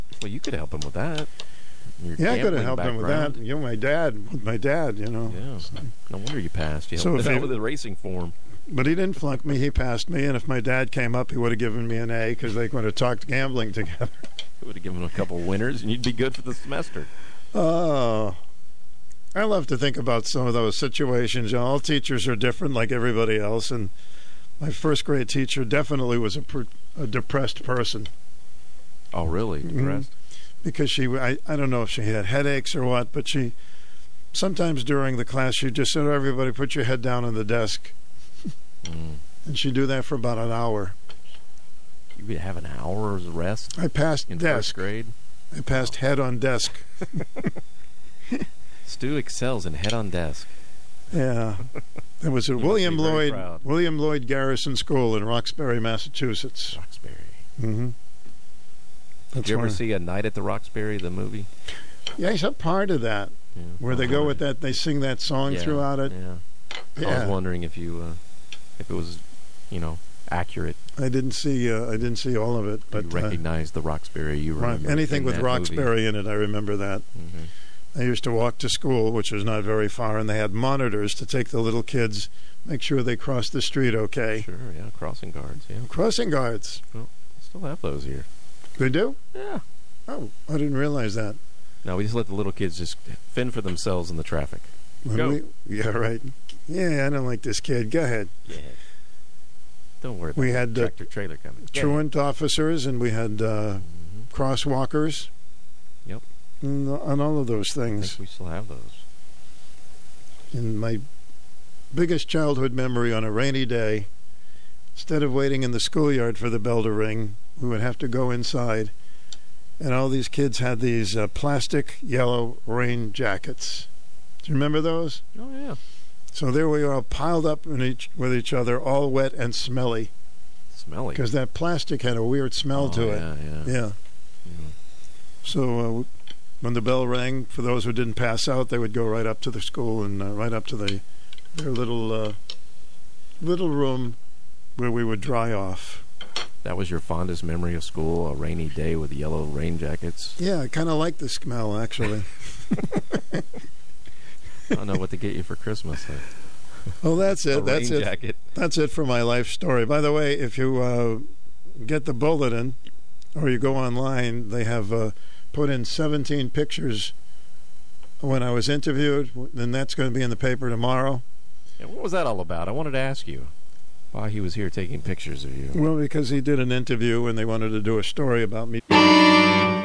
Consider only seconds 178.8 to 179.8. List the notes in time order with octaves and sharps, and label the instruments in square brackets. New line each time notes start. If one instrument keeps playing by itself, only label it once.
[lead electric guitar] G2 B5 [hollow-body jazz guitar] F#3 A4 [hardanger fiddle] D4 [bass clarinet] D#4